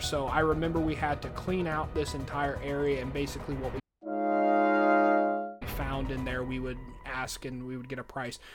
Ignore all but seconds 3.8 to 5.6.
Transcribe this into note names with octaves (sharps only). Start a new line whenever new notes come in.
G#3 D#4 F4 C#5 F5